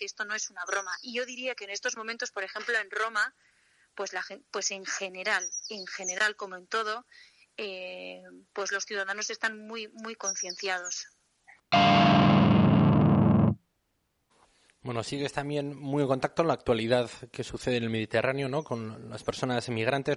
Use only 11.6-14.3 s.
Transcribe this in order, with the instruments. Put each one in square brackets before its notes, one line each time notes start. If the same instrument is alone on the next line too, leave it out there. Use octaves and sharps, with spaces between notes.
[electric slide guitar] F2 A2 D3 G3 F5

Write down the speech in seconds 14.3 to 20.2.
Bueno, sigues también muy en contacto en la actualidad que sucede en el Mediterráneo, ¿no? Con las personas emigrantes.